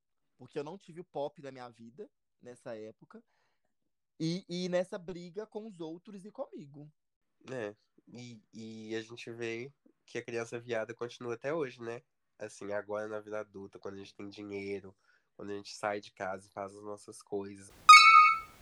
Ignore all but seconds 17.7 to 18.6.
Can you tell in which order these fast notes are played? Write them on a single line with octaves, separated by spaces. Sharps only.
D#6 C#7 E6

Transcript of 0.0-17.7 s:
porque eu não tive o pop da minha vida nessa época. E, e nessa briga com os outros e comigo. É, e, e a gente vê que a criança viada continua até hoje, né? Assim, agora na vida adulta, quando a gente tem dinheiro, quando a gente sai de casa e faz as nossas coisas.